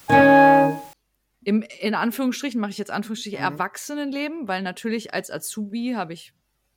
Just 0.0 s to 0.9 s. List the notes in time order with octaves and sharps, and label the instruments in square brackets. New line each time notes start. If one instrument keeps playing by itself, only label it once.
[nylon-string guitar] D#3 C#4 [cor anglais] G#5